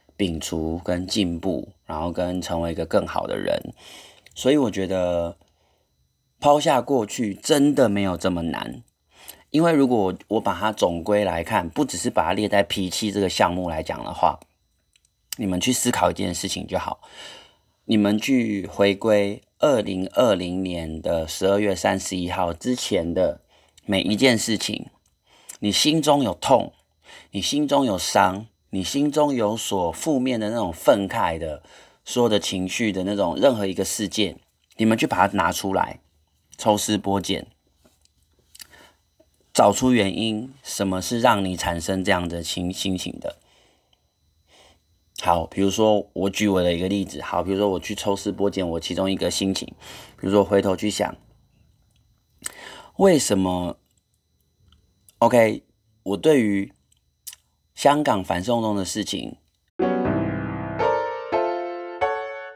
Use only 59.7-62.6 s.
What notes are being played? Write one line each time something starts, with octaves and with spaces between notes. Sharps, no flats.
F#3 G3 B3 C#4
C2 G#2 E3
A4 A#4 C5 D5 A#5
F4 A4 C5 E5
A4 C#5 F#5